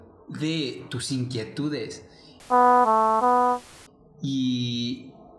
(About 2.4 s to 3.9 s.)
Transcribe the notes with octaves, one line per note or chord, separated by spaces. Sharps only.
B3
A3
B3